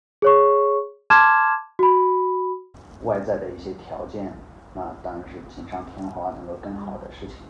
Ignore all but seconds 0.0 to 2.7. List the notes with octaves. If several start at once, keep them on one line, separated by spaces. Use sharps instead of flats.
G#4 C#5 C#6
A5 C6 D6 F6 G#6 E7
F#4 B5